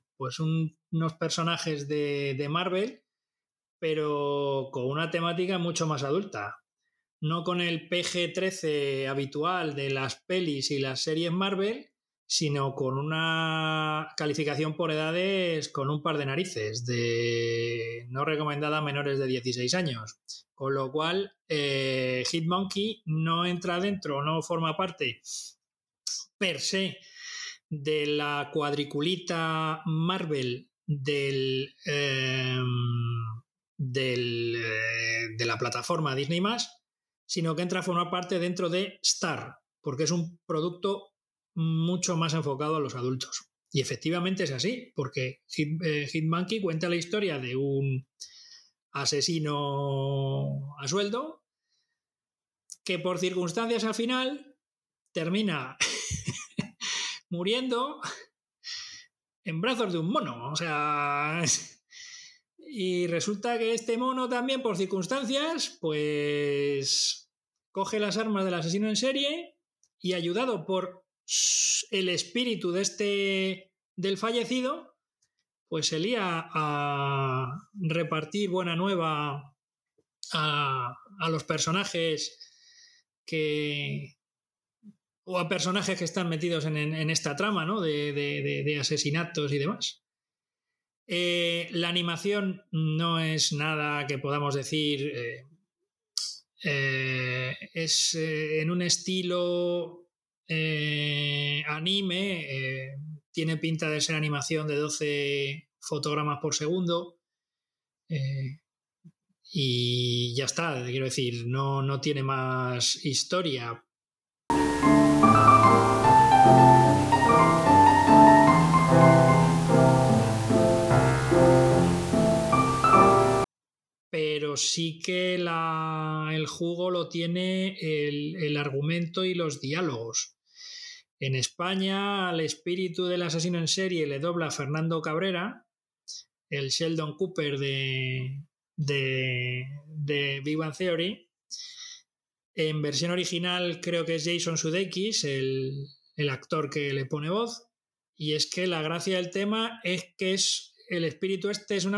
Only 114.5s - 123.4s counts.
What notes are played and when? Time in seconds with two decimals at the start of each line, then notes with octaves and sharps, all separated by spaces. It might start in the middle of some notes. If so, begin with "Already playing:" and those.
Already playing: D2 A#5
114.82 D3 A3 C6
115.23 A2 D6
115.35 E6
115.47 D6
115.63 G3 A#3 C6
116.04 C2 A5
116.31 G5
116.44 C3 F3 A3
116.58 A5
116.85 G2
117.12 A#5
117.25 E3 A#3 D6
117.39 C6
117.66 G2 A5
117.86 A#5
118.07 D3 A3 A5
118.27 A#5
118.47 E2 C6
118.74 C6
118.88 C3 E3
119.01 C6
119.28 E2 C6
119.69 C3 E3 A#3
120.09 A2
120.50 F3 A3
120.90 C2
121.31 C3 F3
121.71 F2
122.12 E3 A3
122.52 C2 D6
122.84 E6
122.93 A#2 G3 A#3 D6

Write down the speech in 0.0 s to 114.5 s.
pues unos personajes de, de Marvel, pero con una temática mucho más adulta no con el PG-13 habitual de las pelis y las series Marvel, sino con una calificación por edades con un par de narices, de no recomendada a menores de 16 años. Con lo cual, eh, Hitmonkey no entra dentro, no forma parte per se de la cuadriculita Marvel del, em, eh, de la plataforma Disney sino que entra a formar parte dentro de Star, porque es un producto mucho más enfocado a los adultos. Y efectivamente es así, porque eh, Hitmonkey cuenta la historia de un asesino a sueldo que por circunstancias al final termina muriendo en brazos de un mono. O sea, y resulta que este mono también, por circunstancias, pues coge las armas del asesino en serie y ayudado por el espíritu de este del fallecido, pues se lía a repartir buena nueva a, los personajes que o a personajes que están metidos en, esta trama, ¿no? de asesinatos y demás. Eh, la animación no es nada que podamos decir. Eh, eh, es en un estilo anime. tiene pinta de ser animación de 12 fotogramas por segundo. y ya está, quiero decir, no, no tiene más historia